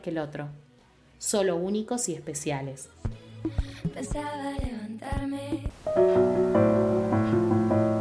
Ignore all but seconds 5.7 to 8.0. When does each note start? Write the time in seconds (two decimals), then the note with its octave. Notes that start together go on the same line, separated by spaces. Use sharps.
5.87 D#5
5.96 F#3 D5 E5
6.15 B1
6.35 F#3
6.55 A2 C5 D5
6.74 F#3
6.93 F#3
7.12 A2
7.33 F3
7.51 A2
7.70 A2 C#5 D#5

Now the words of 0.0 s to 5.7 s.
que el otro, solo únicos y especiales. Pensaba levantarme,